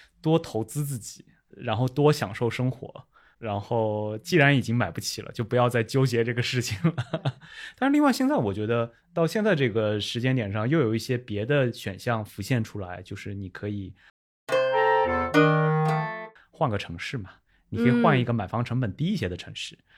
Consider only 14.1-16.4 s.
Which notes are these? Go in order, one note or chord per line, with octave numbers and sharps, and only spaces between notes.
C3 C5
A4 G5 A#5
E2 F4 A4
D#3 D4 A#4 D#5
F3 A3